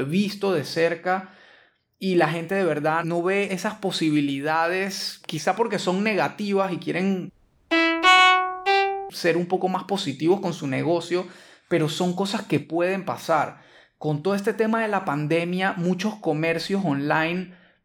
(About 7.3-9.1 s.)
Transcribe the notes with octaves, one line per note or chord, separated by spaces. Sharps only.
E4
F#4
G4